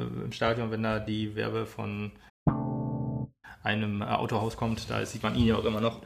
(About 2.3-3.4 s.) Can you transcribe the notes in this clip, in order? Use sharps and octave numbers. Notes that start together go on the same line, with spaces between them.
D#1 C3 A3 D4